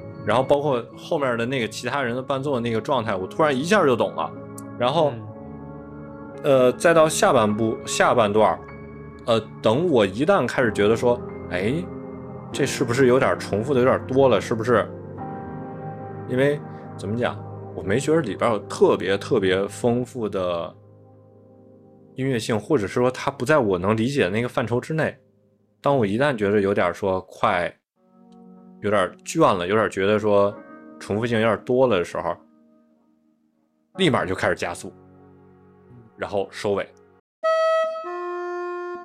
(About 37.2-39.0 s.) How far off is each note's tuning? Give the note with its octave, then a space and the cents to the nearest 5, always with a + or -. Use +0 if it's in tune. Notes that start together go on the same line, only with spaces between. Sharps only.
E5 -35
F4 +20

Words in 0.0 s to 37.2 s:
然后包括后面的那个其他人的伴奏的那个状态，我突然一下就懂了。然后，嗯呃，再到下半部下半段儿，呃，等我一旦开始觉得说，哎，这是不是有点重复的有点多了？是不是？因为怎么讲，我没觉得里边有特别特别丰富的音乐性，或者是说它不在我能理解的那个范畴之内。当我一旦觉得有点说快，有点倦了，有点觉得说重复性有点多了的时候，立马就开始加速，然后收尾。